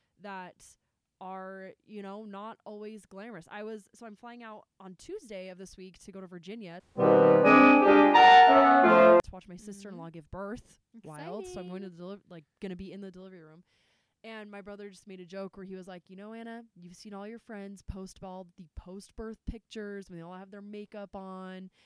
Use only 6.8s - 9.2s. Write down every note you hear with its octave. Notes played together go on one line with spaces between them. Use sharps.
B2 D#3 G3 B3 C4
G#3 C4 D4
G#3 D4 F4 G4
A#4 F#5 A5 A#5
B3 C#4 C#5 E5
F3 A3 F4 A4 C5